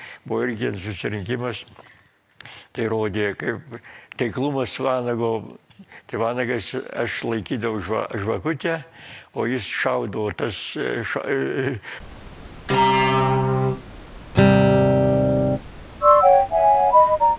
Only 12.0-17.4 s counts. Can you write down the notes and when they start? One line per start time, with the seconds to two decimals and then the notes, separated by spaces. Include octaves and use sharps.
12.70 C3 G3 A#5
14.35 D#2 G#2 C3 G3
16.02 D5 C6 C#6 E6
16.22 C#5 F#5 G5
16.51 C#5 E5 F#5 G#5
16.92 D#5 B5
17.20 D5 A#5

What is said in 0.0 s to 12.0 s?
buvo irgi susirinkimas, tai rodė kaip taiklumas Vanago. Tai Vanagas aš laikydavau žva, žvakutę, o jis šaudavo tas e, ša, e,